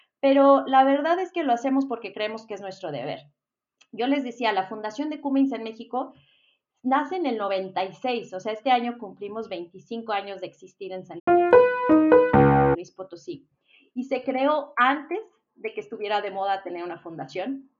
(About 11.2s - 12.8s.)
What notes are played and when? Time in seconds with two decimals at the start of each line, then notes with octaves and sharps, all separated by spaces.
11.27 F4
11.53 B4
11.89 D#4
12.12 B4
12.33 C#2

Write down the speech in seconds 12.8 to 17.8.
Luis Potosí. Y se creó antes de que estuviera de moda tener una fundación.